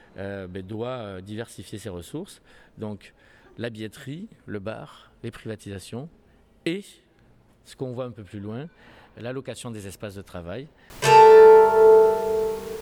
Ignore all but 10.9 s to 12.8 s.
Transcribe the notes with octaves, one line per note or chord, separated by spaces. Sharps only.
G3 A3 A4 A#4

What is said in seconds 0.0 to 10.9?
euh, ben, doit euh, diversifier ses ressources. Donc la billetterie, le bar, les privatisations et ce qu'on voit un peu plus loin, l'allocation des espaces de travail,